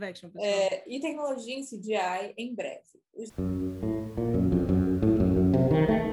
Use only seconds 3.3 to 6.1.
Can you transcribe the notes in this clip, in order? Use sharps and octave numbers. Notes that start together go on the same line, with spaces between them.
F#2
A2
A#2
F#2
F2
F#2
A2
F#2
F#2
C3
D#3
A3